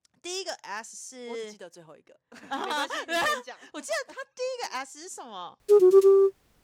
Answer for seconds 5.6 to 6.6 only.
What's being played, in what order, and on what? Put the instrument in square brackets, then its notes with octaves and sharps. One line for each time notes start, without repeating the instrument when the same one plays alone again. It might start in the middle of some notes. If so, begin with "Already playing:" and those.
[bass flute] G#4
F#4
G4
G4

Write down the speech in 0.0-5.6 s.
第一个 S 是，我只记得最后一个， 没关系，你先讲。我记得他第一个 S 是什么？